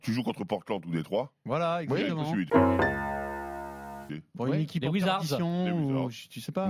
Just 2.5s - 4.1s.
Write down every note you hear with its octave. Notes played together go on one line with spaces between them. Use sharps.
F#2 C4 E4 A#4
C#2 A6